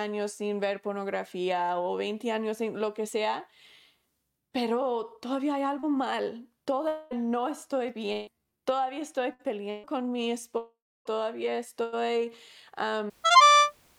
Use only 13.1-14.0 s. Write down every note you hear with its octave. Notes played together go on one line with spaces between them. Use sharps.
E5
F5
C6
D5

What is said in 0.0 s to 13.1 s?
años sin ver pornografía o 20 años sin lo que sea, pero todavía hay algo mal, todavía no estoy bien, todavía estoy peleando con mi esposo, todavía estoy